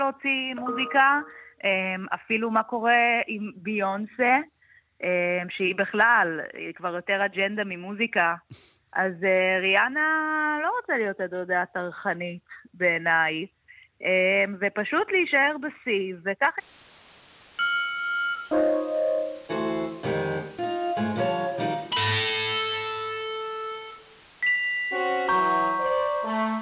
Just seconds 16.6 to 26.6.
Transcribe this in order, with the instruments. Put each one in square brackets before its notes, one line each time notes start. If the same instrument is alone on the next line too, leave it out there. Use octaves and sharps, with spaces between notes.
[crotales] E6 F6 C#7 F#7
[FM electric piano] D#4 F4 C5 C#5 D#5
[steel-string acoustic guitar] D2 E3 F#4 A4 C5
F2 D3 D#3 G#3 G4 G#4
D#4 F4
G#2 G#3 A3
D3 F3 G3 G#4 C#5 A5
D#3 F3 G3 D#4 F#4 D5
[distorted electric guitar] A4 B5
[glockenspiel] B6 F7
[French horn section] C4 C#4 F#4
[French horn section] E3 F#3 [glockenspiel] A#5 C#6 G6
[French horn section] C5 D5
A3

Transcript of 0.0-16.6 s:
להוציא מוזיקה, אמ, אפילו מה קורה עם ביונסה, אמ, שהיא בכלל, היא כבר יותר אג'נדה ממוזיקה. אז אה, ריאנה לא רוצה להיות הדודה הטרחנית בעיניי, אמ, ופשוט להישאר בשיא, וככה